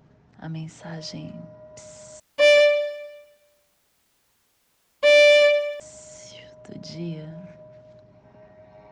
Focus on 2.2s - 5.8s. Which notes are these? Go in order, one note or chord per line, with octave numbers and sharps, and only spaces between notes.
D5
D5